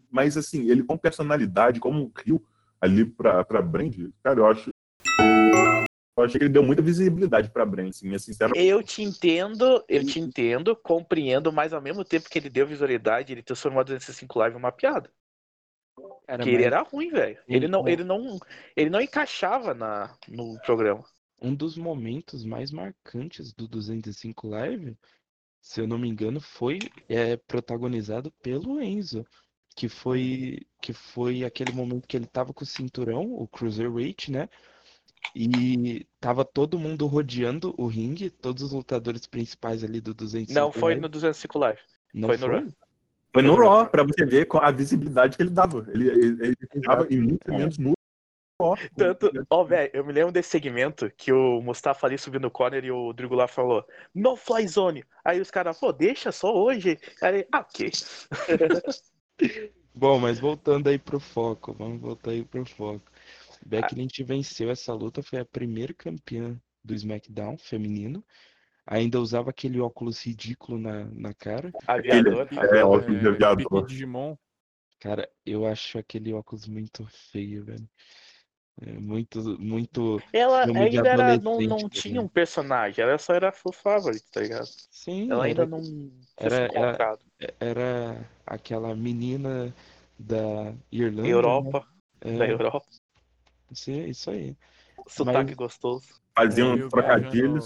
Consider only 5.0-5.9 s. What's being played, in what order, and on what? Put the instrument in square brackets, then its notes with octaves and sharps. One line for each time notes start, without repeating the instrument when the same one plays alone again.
[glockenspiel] E6 B6 E7
[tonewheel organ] A3 [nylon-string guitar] E4 A4 [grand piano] F#5
[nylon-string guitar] A#2 [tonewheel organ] F#4 G4 C#5 [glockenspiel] C7 E7
[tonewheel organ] E5 C6 E6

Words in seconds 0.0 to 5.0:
mas assim, ele com personalidade, como um rio, ali pra, pra Brand, cara, eu acho.